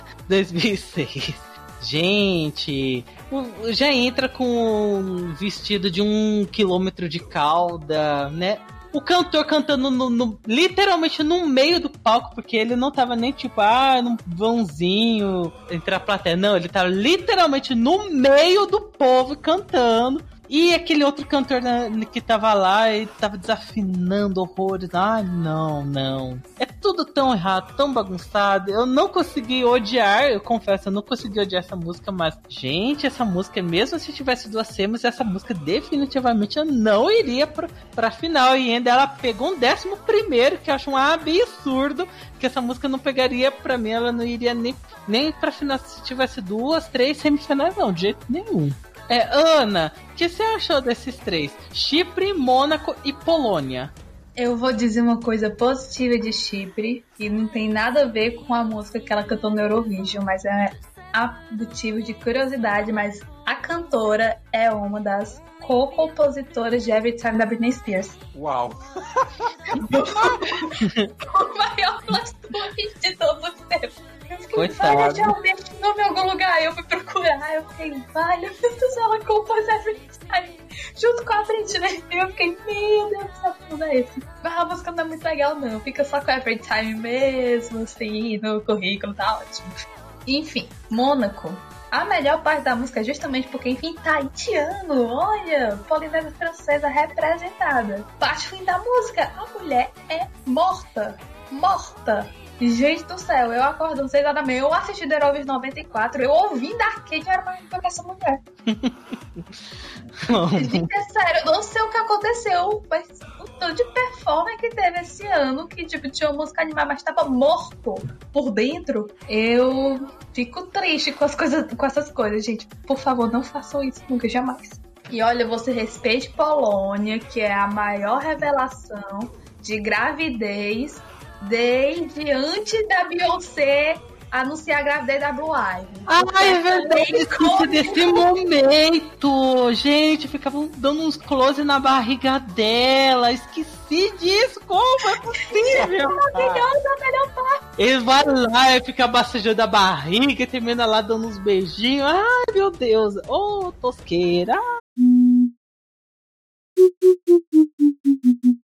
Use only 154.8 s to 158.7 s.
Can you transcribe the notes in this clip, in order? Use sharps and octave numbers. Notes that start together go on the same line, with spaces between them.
B3
F#4
F#4
F4
D#4
D4
C#4
B3
B3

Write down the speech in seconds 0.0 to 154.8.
2006. Gente, já entra com um vestido de um quilômetro de cauda, né? O cantor cantando no, no, literalmente no meio do palco, porque ele não tava nem tipo, ah, num vãozinho entre a plateia. Não, ele tava literalmente no meio do povo cantando. E aquele outro cantor né, que tava lá e tava desafinando horrores. Ah, não, não. É tudo tão errado, tão bagunçado. Eu não consegui odiar, eu confesso, eu não consegui odiar essa música, mas, gente, essa música, mesmo se tivesse duas semas, essa música definitivamente eu não iria pra, pra final. E ainda ela pegou um décimo primeiro, que eu acho um absurdo, que essa música não pegaria pra mim, ela não iria nem, nem pra final se tivesse duas, três semifinais, não, de jeito nenhum. É, Ana, o que você achou desses três? Chipre, Mônaco e Polônia. Eu vou dizer uma coisa positiva de Chipre, e não tem nada a ver com a música que ela cantou no Eurovision, mas é a motivo de curiosidade, mas a cantora é uma das co-compositoras de Every Time da Britney Spears. Uau! o maior plot twist de todos os tempos. Eu fiquei, Coitada. vale, desse nome em algum lugar. Eu fui procurar, eu fiquei, vale, meu Deus, ela compôs Every Time junto com a Britney. Eu fiquei, meu Deus, essa tudo é esse. Mas a música não é muito legal, não. Fica só com Every Time mesmo, assim, no currículo, tá ótimo. Enfim, Mônaco. A melhor parte da música é justamente porque, enfim, tahitiano, olha, polinésia francesa representada. Parte fim da música, a mulher é morta. Morta. Gente do céu, eu acordo às 6 horas da manhã, eu assisti The Eurovision 94, eu ouvi da Arcade era mais do que essa mulher. Gente, é sério, eu não sei o que aconteceu, mas o tanto de performance que teve esse ano, que tipo, tinha uma música animada, mas tava morto por dentro. Eu fico triste com, as coisas, com essas coisas, gente. Por favor, não façam isso nunca, jamais. E olha, você respeite Polônia, que é a maior revelação de gravidez desde antes da Beyoncé anunciar a gravidez da Blue Ivy. Ah, é verdade, esqueci desse momento. Gente, ficavam dando uns close na barriga dela. Esqueci disso. Como é possível? Maravilhosa, melhor parte. Eles vão lá e fica bastejando a barriga e termina lá dando uns beijinhos. Ai, meu Deus. Ô, oh, tosqueira.